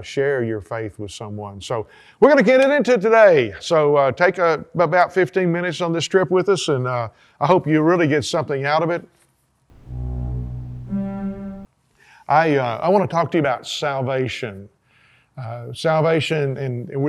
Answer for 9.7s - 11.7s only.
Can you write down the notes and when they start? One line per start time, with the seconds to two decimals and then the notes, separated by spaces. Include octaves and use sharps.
9.85 B1
10.88 G3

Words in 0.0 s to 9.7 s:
share your faith with someone. So we're going to get it into today. So uh, take a, about 15 minutes on this trip with us, and uh, I hope you really get something out of it.